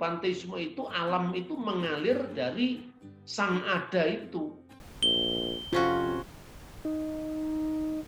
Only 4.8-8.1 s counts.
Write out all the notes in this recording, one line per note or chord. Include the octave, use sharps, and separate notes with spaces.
A#1 G7
F2 C3 C#4 F4 F#4
D#4